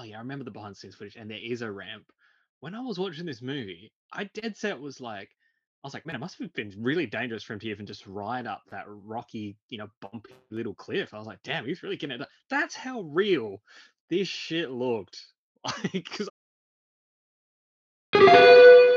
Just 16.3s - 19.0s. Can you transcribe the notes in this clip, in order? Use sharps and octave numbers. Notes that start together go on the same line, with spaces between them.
G#4
G4
F5
B4